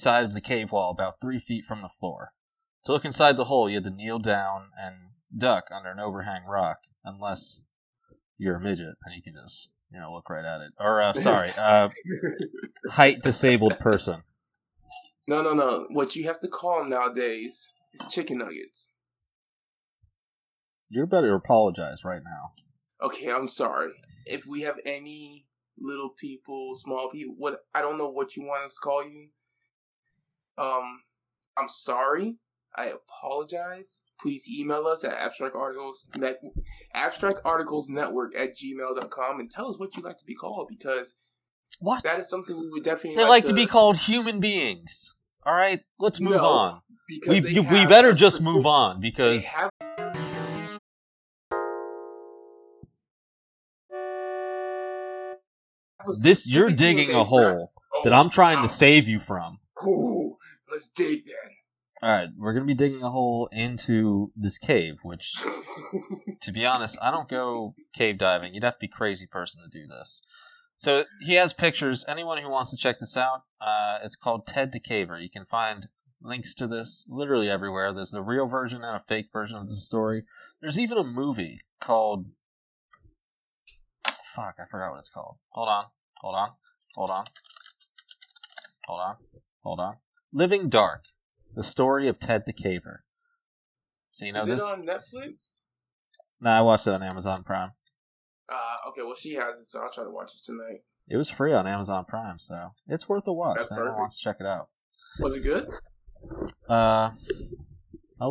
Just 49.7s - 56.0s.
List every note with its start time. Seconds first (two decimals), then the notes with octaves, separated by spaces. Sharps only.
49.81 D#4 E5
49.98 F3 F#4 G#4 F5
50.14 B2 D#3 E3 D4 F#4
50.33 E3 G4 A#4
50.54 G#3 D#4
51.51 F4 G#4 A#4 C5 D#5
53.92 F#4 D5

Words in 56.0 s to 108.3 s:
this you're digging a hole oh, that I'm trying wow. to oh. save you from. Ooh, let's dig then. All right, we're gonna be digging a hole into this cave, which, to be honest, I don't go cave diving. You'd have to be a crazy person to do this. So he has pictures. Anyone who wants to check this out, uh, it's called Ted the Caver. You can find links to this literally everywhere. There's a real version and a fake version of the story. There's even a movie called. Fuck, I forgot what it's called. Hold on, hold on, hold on, hold on, hold on. Living Dark. The story of Ted the Caver. So you know Is this on Netflix? Nah, I watched it on Amazon Prime. Uh, okay, well she has it, so I'll try to watch it tonight. It was free on Amazon Prime, so it's worth a watch. That's wants to check it out. Was it good? Uh, I'll